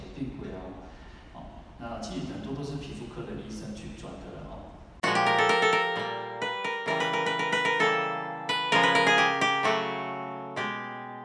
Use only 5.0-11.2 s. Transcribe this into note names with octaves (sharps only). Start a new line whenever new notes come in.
A#2 F3 G#3 F#4
G4
A#4
A4
A#4
A4
A#4
A#2 G3 A#3
B4
A#4
C#3 E3 G3 A#4
B4
A#4
B4
A#4
B4
A#4
C#3 E3 G3 A#3 A4
B4
C#3 F3 G#3 A#4
B4
A#4
G#4
G4
G4
C#3 F#3 A3 F#4
B2 G#3 G4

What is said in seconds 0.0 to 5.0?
变贵哦。哦，那其实很多都是皮肤科的医生去转的了哦。